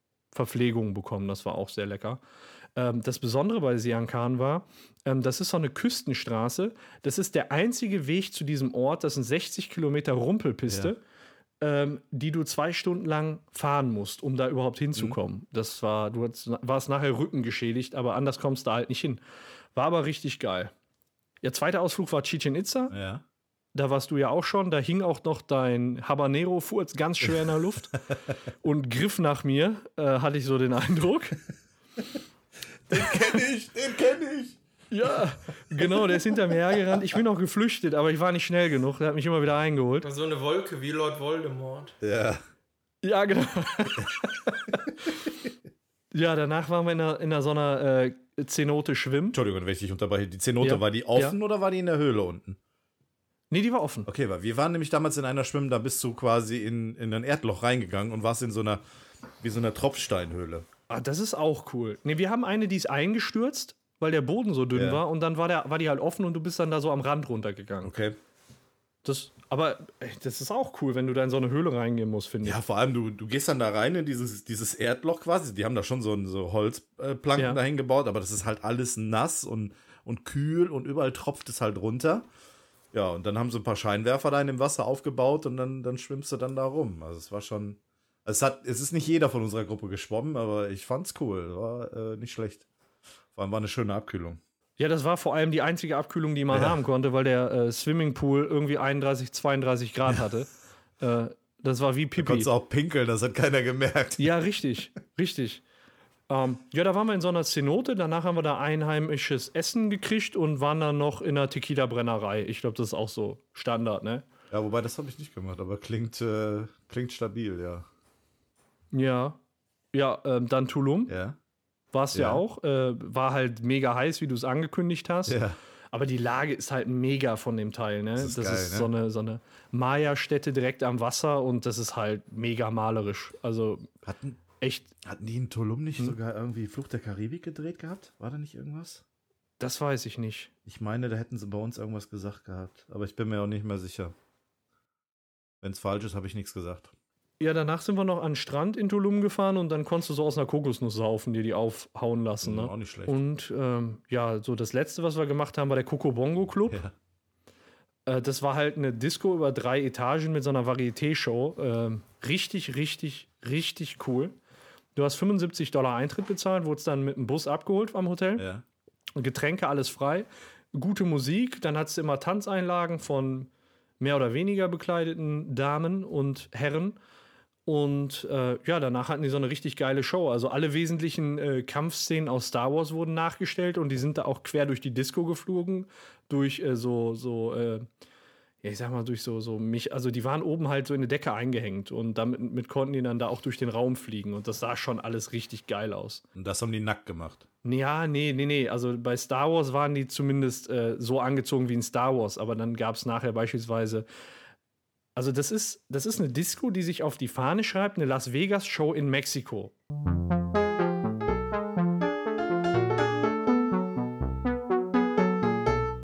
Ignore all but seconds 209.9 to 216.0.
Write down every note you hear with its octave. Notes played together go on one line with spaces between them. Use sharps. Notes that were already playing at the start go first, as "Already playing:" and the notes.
Already playing: D3
F2
F3
G#3 G#4
F3 G4
A2
G#4
B1 A4
G#3
F3
D4 G#4
A3
F4
F3
F4
A#2 F#4
A4
D4 G#4
A3 A4
B3 A4
F#3
B2
C2
B3
F#3
B3 G#4
F#3 A4
A#2 G#4
B1 A4